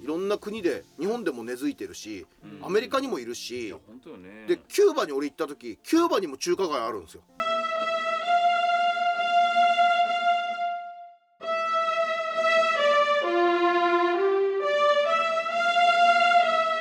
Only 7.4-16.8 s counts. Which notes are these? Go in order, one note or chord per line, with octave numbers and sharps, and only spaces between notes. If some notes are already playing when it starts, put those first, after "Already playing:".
Already playing: E5
E5
F5
F5
F5
E5
E5
D5
F4
G4
D5
E5
F5
E5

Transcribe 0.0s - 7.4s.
いろんな国で日本でも根付いてるしアメリカにもいるいしね。でキューバに俺行った時キューバにも中華街あるんですよ